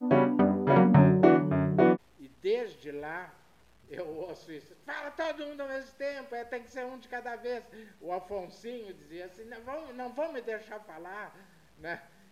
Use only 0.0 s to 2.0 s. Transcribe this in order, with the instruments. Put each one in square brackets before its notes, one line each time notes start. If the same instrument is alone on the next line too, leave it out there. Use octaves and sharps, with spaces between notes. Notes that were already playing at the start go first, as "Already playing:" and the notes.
Already playing: [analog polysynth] B3 D4
[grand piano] C#3 G3 C#4 F#4
[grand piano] F#2 [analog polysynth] G3 B3
[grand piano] C#3 G3 C#4 F#4
[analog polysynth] F#3 A#3
[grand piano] F#2 [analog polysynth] D3 F#3
[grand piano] E3 B3 D4 F#4
F#2
E3 B3 D4 F#4